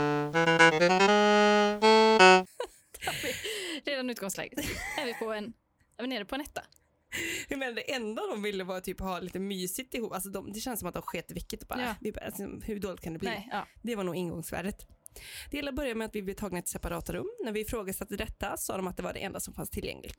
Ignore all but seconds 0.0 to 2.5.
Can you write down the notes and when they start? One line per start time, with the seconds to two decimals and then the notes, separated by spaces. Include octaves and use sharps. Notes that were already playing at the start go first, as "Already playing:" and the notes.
Already playing: D3
0.34 E3
0.46 E3
0.59 E3
0.71 D#3
0.80 F3
0.89 F#3
0.99 G3
1.08 G#3
1.82 A3
2.19 F#3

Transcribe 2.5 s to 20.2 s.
Redan utgångsläget. är vi på en, är vi nere på en etta? Jag menar, det enda de ville var typ ha lite mysigt ihop. Alltså de, det känns som att de sket vilket. Bara, Ja. vi bara, alltså, hur dåligt kan det bli? Nej, ja. Det var nog ingångsvärdet. Det hela började med att vi blev tagna till separata rum. När vi ifrågasatte detta sa de att det var det enda som fanns tillgängligt.